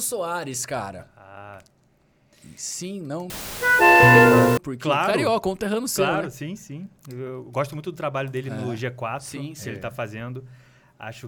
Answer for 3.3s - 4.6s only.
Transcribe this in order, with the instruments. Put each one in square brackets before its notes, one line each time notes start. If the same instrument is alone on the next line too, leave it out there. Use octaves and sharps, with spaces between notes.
[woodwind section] B4
C#2 F4 A5
[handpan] B2 B4
A#4
[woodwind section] F2 A#2